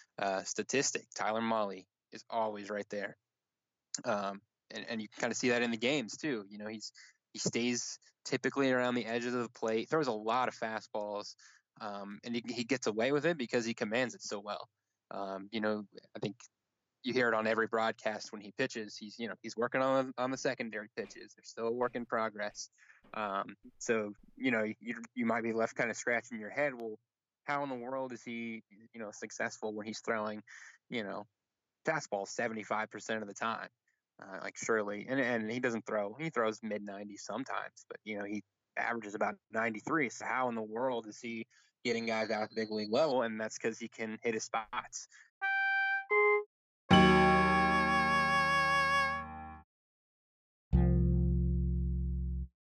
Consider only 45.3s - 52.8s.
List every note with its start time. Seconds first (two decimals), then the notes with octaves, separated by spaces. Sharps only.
45.43 G5
46.11 G#4 C6
46.91 D#2 F#3 C#5 F#7
50.73 C2 F3